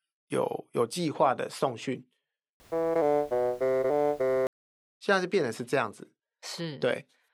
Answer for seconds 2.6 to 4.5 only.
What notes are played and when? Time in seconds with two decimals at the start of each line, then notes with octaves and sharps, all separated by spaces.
2.72 E3
2.95 E3
3.01 D3
3.31 B2
3.61 C3
3.84 C3
3.90 D3
4.20 C3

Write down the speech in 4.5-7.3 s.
现在是变得是这样子，是对。